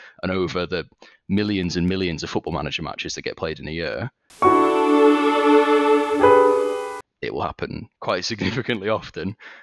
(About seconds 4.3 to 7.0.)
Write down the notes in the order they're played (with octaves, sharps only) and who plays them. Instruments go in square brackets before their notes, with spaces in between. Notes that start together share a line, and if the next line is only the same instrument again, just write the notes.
[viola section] D4 A4 [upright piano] E4 F#4 C#6
[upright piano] G4 G#4 B4